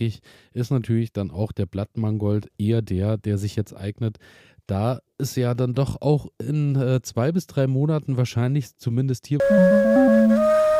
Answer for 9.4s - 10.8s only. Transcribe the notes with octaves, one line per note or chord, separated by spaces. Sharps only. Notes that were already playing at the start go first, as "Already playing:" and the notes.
Already playing: C#5
G#3
F#3
G#3
A3
C4
A3
C#5
D#5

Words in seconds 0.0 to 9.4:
ich, ist natürlich dann auch der Blattmangold eher der, der sich jetzt eignet, da ist ja dann doch auch in äh, zwei bis drei Monaten wahrscheinlich, zumindest hier